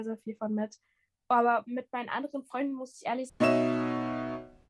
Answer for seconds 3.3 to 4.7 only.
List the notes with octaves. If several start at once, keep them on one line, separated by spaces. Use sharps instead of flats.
B2 D#4 C#5 D#5 E5 E7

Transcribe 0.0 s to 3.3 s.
sehr viel von mit. Aber mit meinen anderen Freunden muss ich ehrlich